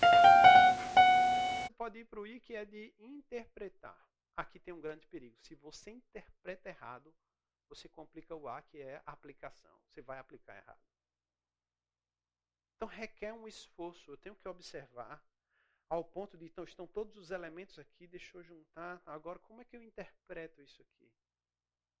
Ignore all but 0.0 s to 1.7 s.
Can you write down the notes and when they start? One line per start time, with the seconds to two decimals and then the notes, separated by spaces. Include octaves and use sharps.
0.03 F5
0.13 F5
0.24 G5
0.44 F#5
0.55 F#5
0.97 F#5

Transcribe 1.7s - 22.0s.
pode ir para o I, que é de interpretar. Aqui tem um grande perigo. Se você interpreta errado, você complica o A, que é a aplicação. Você vai aplicar errado. Então requer um esforço. Eu tenho que observar ao ponto de, então, estão todos os elementos aqui, deixa eu juntar. Agora, como é que eu interpreto isso aqui?